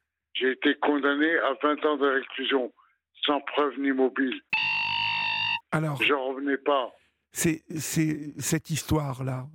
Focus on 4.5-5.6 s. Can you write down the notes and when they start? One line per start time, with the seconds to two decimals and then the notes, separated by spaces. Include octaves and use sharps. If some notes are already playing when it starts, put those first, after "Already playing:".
4.54 A5 A#5